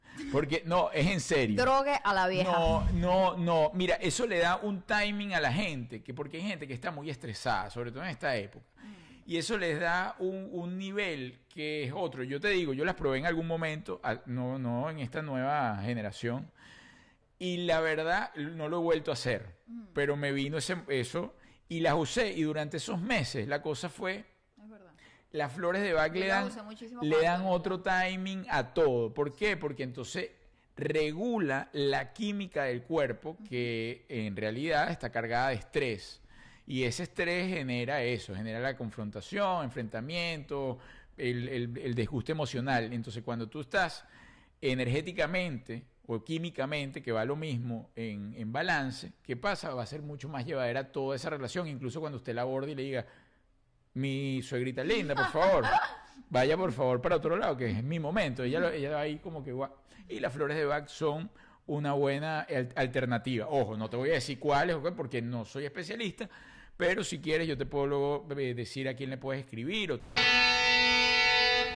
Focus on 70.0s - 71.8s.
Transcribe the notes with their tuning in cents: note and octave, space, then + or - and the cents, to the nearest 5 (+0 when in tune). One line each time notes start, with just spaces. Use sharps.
B3 +0 A4 +40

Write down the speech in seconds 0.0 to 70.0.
Porque, no, es en serio. Drogue a la vieja. No, no, no. Mira, eso le da un timing a la gente, que porque hay gente que está muy estresada, sobre todo en esta época. Y eso les da un, un nivel que es otro. Yo te digo, yo las probé en algún momento, no, no en esta nueva generación. Y la verdad, no lo he vuelto a hacer. Pero me vino ese, eso y las usé. Y durante esos meses la cosa fue. Las flores de Bach le dan, le otro timing a todo. ¿Por qué? Porque entonces regula la química del cuerpo que en realidad está cargada de estrés. Y ese estrés genera eso, genera la confrontación, enfrentamiento, el, el- el desguste emocional. Entonces cuando tú estás energéticamente o químicamente, que va lo mismo en, en balance, ¿qué pasa? Va a ser mucho más llevadera toda esa relación, incluso cuando usted la aborde y le diga, mi suegrita linda, por favor, vaya por favor para otro lado, que es mi momento. Ella, ella ahí como que guau. Y las flores de Bach son una buena al- alternativa. Ojo, no te voy a decir cuáles, porque no soy especialista, pero si quieres yo te puedo luego eh, decir a quién le puedes escribir o